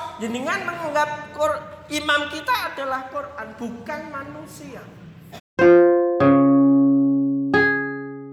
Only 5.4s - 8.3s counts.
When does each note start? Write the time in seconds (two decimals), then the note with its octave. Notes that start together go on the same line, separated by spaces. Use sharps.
5.59 F4 C5
6.20 C#3
7.54 G#4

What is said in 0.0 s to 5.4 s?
jenengan menganggap imam kita adalah Quran, bukan manusia.